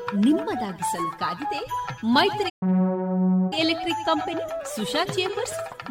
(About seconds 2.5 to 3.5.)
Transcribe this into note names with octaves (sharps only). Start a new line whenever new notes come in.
F#3